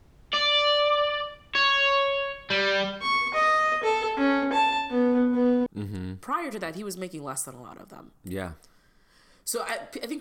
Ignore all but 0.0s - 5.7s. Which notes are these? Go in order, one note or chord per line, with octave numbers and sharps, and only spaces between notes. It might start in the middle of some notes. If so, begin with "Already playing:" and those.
D5
C#5
G3
C#6
D#5
A4
C#4
A5
B3
B3